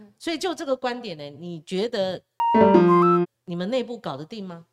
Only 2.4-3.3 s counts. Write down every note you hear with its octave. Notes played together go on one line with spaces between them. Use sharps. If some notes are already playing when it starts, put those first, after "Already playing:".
Already playing: A#5
A3
G3
F3
C6
E6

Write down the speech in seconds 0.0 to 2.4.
所以就这个观点呢，你觉得